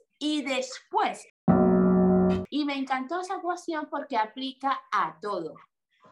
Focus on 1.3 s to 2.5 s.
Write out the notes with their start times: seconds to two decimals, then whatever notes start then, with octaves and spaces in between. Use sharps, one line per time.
1.48 F#1 B1 F#2